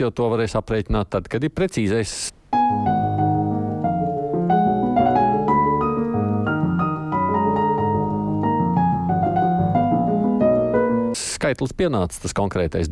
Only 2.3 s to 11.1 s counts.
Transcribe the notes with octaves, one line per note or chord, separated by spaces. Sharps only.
B3 G#5
G#2
G#1 F#5
G#2
D#3 F#5
G#2
A#3
D#3
F2 F5
D3
D3
F3
G#3 F#5
B1
B3
B1 F5
F#5
G#3 G#5
D3
D2 B5
D3
A#3 D#6
A#3
G#2
A#3
D#3 F6
F2
D#3 D#6
D#3
F#2 B5
G#3
A#5
D3
A#5
D3
G#2 A#5
G#1
G#2
D#3
A#3 A#5
F2
F2 G#5
F2
G#1 F#5
F3 F5
F#5
F3
G#1
B3 F5
A#1
G#3
B3
B1 D#5
A#3
A#3 B4
A#2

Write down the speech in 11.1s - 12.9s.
skaitlis pienācis, tas konkrētais